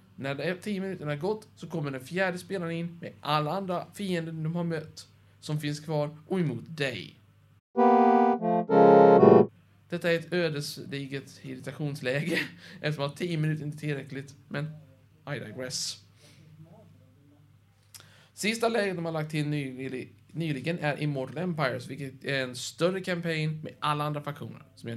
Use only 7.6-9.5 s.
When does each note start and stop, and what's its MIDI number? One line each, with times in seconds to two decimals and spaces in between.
7.77 8.33 58
7.77 8.33 59
7.77 8.33 67
7.77 8.33 71
8.40 8.60 53
8.40 8.60 57
8.70 9.16 49
8.70 9.16 53
8.70 9.16 56
8.70 9.16 61
8.70 9.16 69
8.70 9.16 70
9.18 9.40 46
9.18 9.40 49
9.18 9.40 52
9.18 9.40 55
9.18 9.40 57
9.18 9.40 66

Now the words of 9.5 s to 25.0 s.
Detta är ett ödesdigert irritationsläge eftersom att 10 minuter inte är tillräckligt, men I digress. Sista läget de har lagt till nyligen är Immortal Empires, vilket är en större kampanj med alla andra faktioner som jag